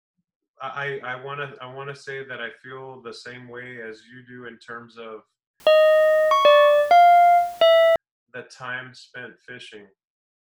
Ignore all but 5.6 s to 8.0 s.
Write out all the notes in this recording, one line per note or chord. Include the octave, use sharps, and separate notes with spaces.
D#5
C#6
D5
F5
E5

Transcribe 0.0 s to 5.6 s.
i i want to i want to say that i feel the same way as you do in terms of